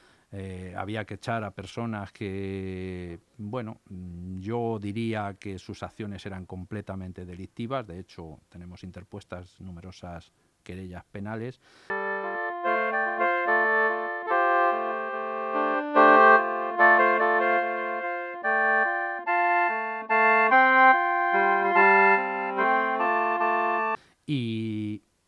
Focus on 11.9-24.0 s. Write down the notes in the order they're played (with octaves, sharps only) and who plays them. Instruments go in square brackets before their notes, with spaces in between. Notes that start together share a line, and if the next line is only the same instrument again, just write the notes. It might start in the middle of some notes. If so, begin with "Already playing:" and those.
Already playing: [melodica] G3 A4 D5
F4
A3 C5 F5
D5 G5
F4
C5 F5
A3 A4 D5
F4
A4
F4 G4 C5
A3
A3
D4
A3 G4 C5
F4
A3 A4 D5
C5 F5
F4 A4 D5
C5 F5
A3
F4
A3 D5 G5
F4
F4 F5 A5
A3
A3 F5 A5
C4 G5 C6
F4
G3
C6
G3 F5 A5
C4
A3 G5 C6
F4 A5 D6
A3 A5 D6